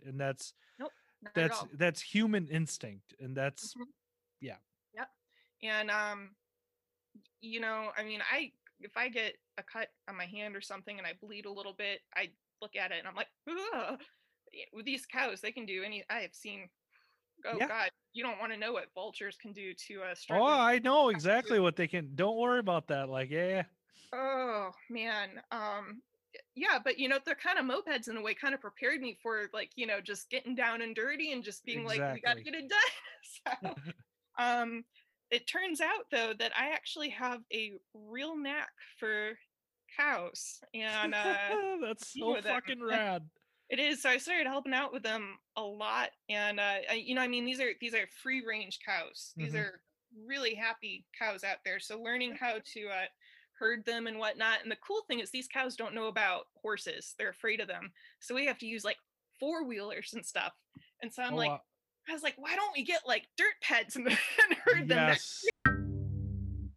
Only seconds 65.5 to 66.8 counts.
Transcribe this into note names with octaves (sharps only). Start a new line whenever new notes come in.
C#2 G2 E6 G6 A#6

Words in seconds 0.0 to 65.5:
and that's not that's that's human instinct and that's Mhm. yeah. Yep. And um, you know, I mean, I if I get a cut on my hand or something and I bleed a little bit, I look at it and I'm like, Ugh. With these cows, they can do any. I have seen. Oh Yeah. God, you don't want to know what vultures can do to a oh i know exactly what they can don't worry about that like yeah Oh man. Um yeah, but you know, they're kind of mopeds in a way, kind of prepared me for like, you know, just getting down and dirty and just being like, we gotta get it done. so um it turns out though that I actually have a real knack for cows. And uh that's so them. fucking rad it is so I started helping out with them a lot. And uh I- you know, I mean these are these are free range cows. These Mhm. are really happy cows out there. So learning how to uh herd them and whatnot. And the cool thing is these cows don't know about horses. They're afraid of them. So we have to use like four wheelers and stuff. And so I'm Oh, like, uh, I was like, why don't we get like dirt peds and, and herd them next